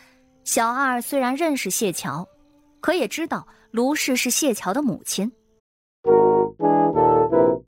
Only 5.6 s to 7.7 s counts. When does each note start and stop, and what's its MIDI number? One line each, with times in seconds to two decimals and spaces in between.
6.06 6.44 32
6.06 6.44 66
6.06 6.44 70
6.61 6.88 52
6.61 6.88 56
6.61 6.88 62
6.61 6.88 68
6.94 7.23 39
6.94 7.23 46
6.94 7.23 69
7.31 7.52 34
7.31 7.52 48
7.31 7.52 64
7.31 7.52 70
7.31 7.52 71